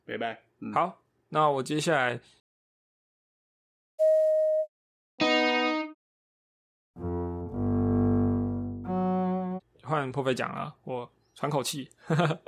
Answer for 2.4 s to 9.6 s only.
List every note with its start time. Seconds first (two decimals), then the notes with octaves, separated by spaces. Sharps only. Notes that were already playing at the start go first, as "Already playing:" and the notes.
3.99 D#5
5.21 B3 D#4
6.98 F2
7.50 G1
8.86 F#3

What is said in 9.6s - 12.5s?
换破费讲了，我喘口气。